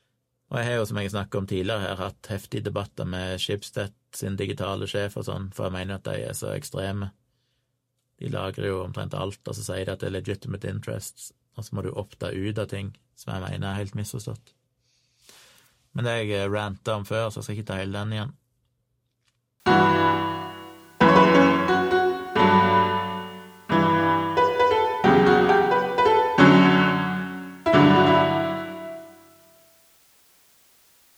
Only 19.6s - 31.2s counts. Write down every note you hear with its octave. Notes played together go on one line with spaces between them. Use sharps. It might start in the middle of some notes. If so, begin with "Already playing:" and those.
G2 E3 F#4
F#2 E3 B4
C#5
B4
C#4
F#4
F#4
G2 F#3 A4
G2 E3
B4
B4
A4
E2 C#3 F#3 G4
F#4
G4
B4
B4
A4
F#2 D3 F#3 C#4
E4
G2 D3 F#3 D4
F#4
E4